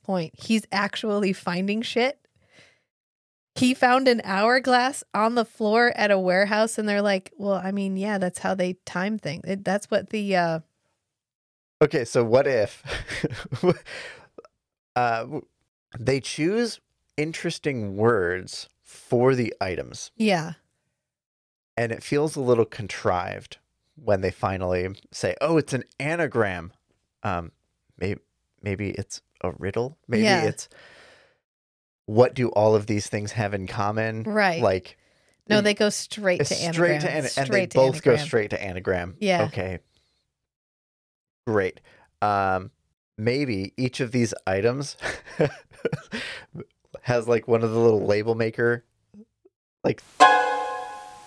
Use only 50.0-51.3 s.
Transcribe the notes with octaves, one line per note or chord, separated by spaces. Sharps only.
B4 C5 F#5 G#5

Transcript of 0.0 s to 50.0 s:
point, he's actually finding shit. He found an hourglass on the floor at a warehouse, and they're like, "Well, I mean, yeah, that's how they time things. It, that's what the uh, Okay, so what if uh, they choose interesting words for the items, yeah, and it feels a little contrived when they finally say, "Oh, it's an anagram." Um, maybe maybe it's a riddle. Maybe Yeah. it's what do all of these things have in common? Right. Like no, they go straight to straight anagram. to ana- and they to both go straight to anagram. Yeah. Okay. Great. Um, maybe each of these items has like one of the little label maker like